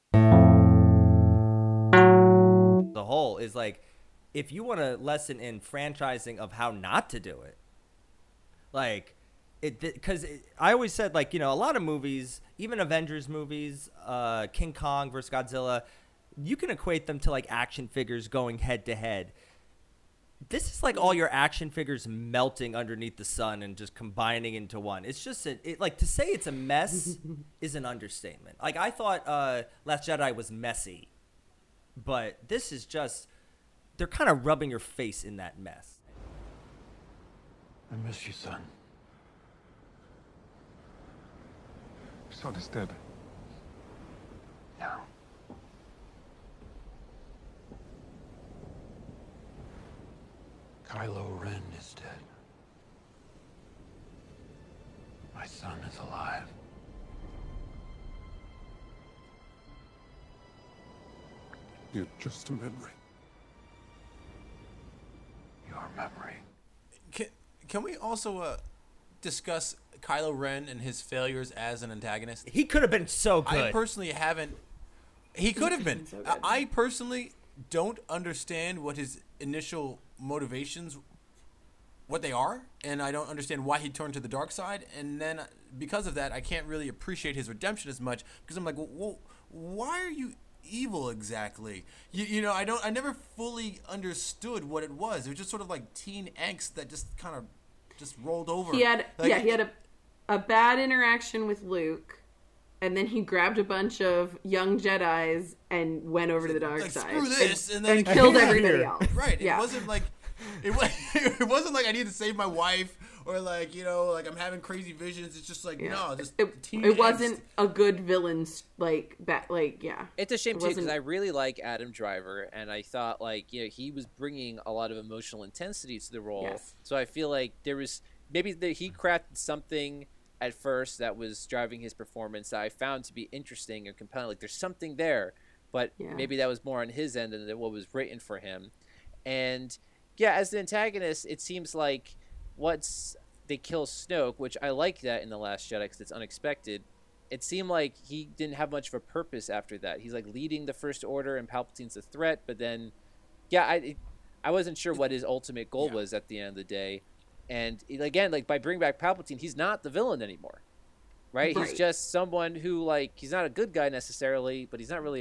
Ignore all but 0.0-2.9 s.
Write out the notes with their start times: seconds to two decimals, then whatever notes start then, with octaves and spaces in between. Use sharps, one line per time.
0.14 A2
0.32 F2
1.93 F#3 F#4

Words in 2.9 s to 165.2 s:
a whole is like if you want a lesson in franchising of how not to do it. Like it because I always said like you know a lot of movies, even Avengers movies, uh, King Kong versus Godzilla, you can equate them to like action figures going head to head. This is like all your action figures melting underneath the sun and just combining into one. It's just a, it, like to say it's a mess is an understatement. Like I thought uh, Last Jedi was messy, but this is just they're kind of rubbing your face in that mess. I miss you, son. Son is dead. Kylo Ren is dead. My son is alive. You're just a memory. Your memory. Can, can we also uh, discuss Kylo Ren and his failures as an antagonist? He could have been so good. I personally haven't. He could have been. so. I I personally don't understand what his initial motivations, what they are, and I don't understand why he turned to the dark side. And then because of that, I can't really appreciate his redemption as much because I'm like, well, why are you evil exactly? You, you know, I don't. I never fully understood what it was. It was just sort of like teen angst that just kind of just rolled over. He had Like, yeah, he had a a bad interaction with Luke, and then he grabbed a bunch of young Jedi's and went over to the dark Like, side. screw this, and then he killed everybody here. else. Right. Yeah. It wasn't like it was. It wasn't like I need to save my wife or like you know like I'm having crazy visions. It's just like Yeah. no, just it, teen it wasn't a good villain's like back like yeah. It's a shame It too because I really like Adam Driver, and I thought like you know he was bringing a lot of emotional intensity to the role. Yes. So I feel like there was maybe the, he crafted something at first that was driving his performance that I found to be interesting and compelling. Like there's something there, but Yeah. maybe that was more on his end than what was written for him. And yeah, as the antagonist, it seems like once they kill Snoke, which I like that in the Last Jedi because it's unexpected. It seemed like he didn't have much of a purpose after that. He's like leading the First Order, and Palpatine's a threat. But then, yeah, I, I wasn't sure what his ultimate goal Yeah. was at the end of the day. And again, like by bringing back Palpatine, he's not the villain anymore, right? Right. He's just someone who like he's not a good guy necessarily, but he's not really